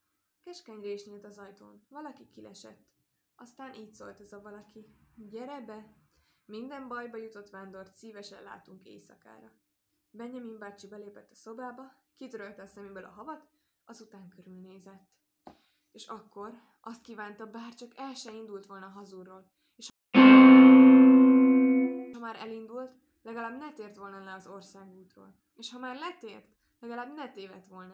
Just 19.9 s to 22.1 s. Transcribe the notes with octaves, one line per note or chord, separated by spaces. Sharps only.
B3 C4 F4 C5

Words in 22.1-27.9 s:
ha már elindult, legalább ne tért volna le az országútról. És ha már letért, legalább ne tévedt volna